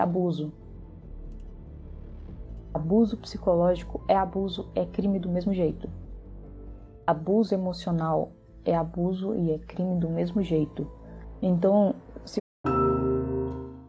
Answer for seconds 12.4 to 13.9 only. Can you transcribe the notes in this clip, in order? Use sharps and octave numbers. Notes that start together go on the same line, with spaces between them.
D#2 C3 E6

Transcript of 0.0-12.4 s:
abuso. Abuso psicológico é abuso, é crime do mesmo jeito. Abuso emocional é abuso e é crime do mesmo jeito. Então, se